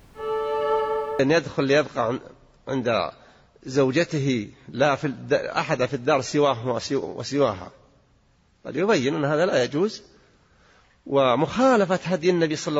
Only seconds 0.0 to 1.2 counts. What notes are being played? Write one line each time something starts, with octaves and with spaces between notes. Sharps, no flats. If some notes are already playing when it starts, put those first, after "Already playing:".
A4 D5